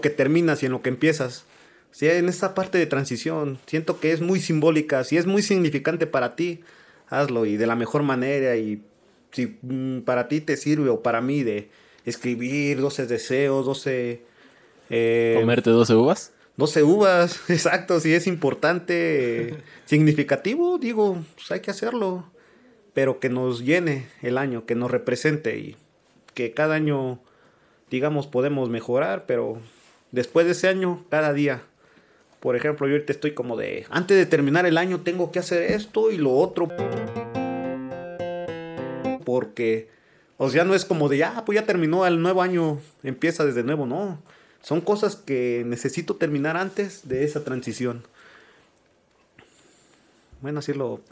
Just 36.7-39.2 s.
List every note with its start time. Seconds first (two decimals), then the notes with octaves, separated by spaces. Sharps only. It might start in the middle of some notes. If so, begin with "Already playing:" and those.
Already playing: F3
36.78 A#2 G3
36.92 G3
36.97 A3
37.07 A#2
37.16 A#3
37.35 F3 C4
37.64 C3
37.91 F3
38.19 F3
38.48 E3
38.77 C3
39.04 C4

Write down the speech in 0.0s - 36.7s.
que terminas y en lo que empiezas. Sí, en esta parte de transición, siento que es muy simbólica, si es muy significante para ti, hazlo y de la mejor manera y si mm, para ti te sirve o para mí de escribir 12 deseos, 12... Eh, ¿Comerte 12 uvas? 12 uvas, exacto, si es importante, significativo, digo, pues hay que hacerlo, pero que nos llene el año, que nos represente y que cada año, digamos, podemos mejorar, pero después de ese año, cada día por ejemplo, yo ahorita estoy como de, antes de terminar el año tengo que hacer esto y lo otro